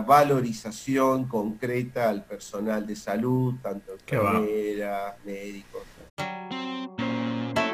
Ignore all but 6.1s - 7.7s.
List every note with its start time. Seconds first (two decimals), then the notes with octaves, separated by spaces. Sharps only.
6.18 F#3 G3
6.51 C4
6.99 A#2 A#3 C#4 C5
7.56 A3 E4 F#4 A4 C#5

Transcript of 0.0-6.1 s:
valorización concreta al personal de salud, tanto enfermeras, médicos,